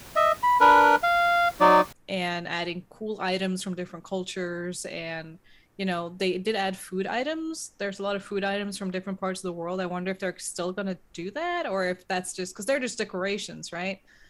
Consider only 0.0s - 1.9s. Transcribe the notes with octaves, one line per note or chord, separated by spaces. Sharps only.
D#5 E5
B5
D4 A#4 B4 B5
F5
F#3 D#4 D5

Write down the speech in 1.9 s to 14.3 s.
and adding cool items from different cultures and. You know, they did add food items. There's a lot of food items from different parts of the world. I wonder if they're still going to do that or if that's just because they're just decorations, right?